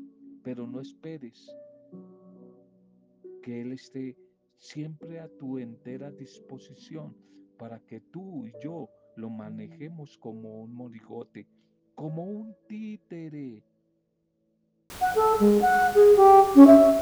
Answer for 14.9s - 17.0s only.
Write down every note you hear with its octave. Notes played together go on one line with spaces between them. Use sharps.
F#5
A4
G#3
F#5
G#4
G4
C#4
E5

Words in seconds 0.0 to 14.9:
pero no esperes que Él esté siempre a tu entera disposición para que tú y yo lo manejemos como un morigote, como un títere,